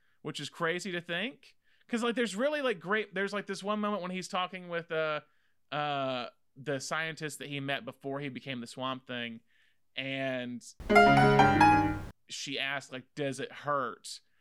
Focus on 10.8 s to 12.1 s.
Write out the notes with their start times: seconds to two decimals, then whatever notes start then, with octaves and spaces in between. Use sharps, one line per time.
10.90 G#3
10.95 F5
11.06 C#3
11.17 F#5
11.22 G#3
11.39 G2 G5
11.55 D#3
11.61 G#5
11.72 G2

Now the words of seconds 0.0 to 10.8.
which is crazy to think. Because like there's really like great there's like this one moment when he's talking with uh uh the scientist that he met before he became the swamp thing and